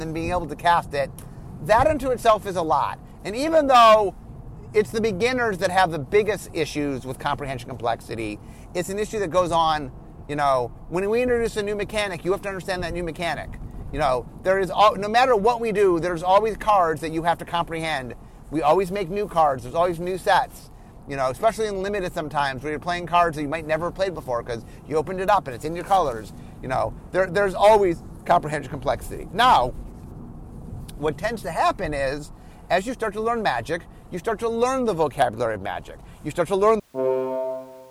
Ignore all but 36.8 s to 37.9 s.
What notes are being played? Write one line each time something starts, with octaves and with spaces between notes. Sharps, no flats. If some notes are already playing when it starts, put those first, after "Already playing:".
C3